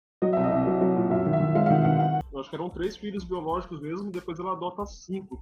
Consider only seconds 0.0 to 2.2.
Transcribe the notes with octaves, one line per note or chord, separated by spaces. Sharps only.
F#3 D#5
C2 E5
D#5
C2
F#3
F#3
A#2
F#2 E5
D#3
E5
D#3
G#3 F5
F5
D#3 F#5
D#3 F#5
F#5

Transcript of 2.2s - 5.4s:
Eu acho que eram três filhos biológicos mesmo, depois ela adota cinco.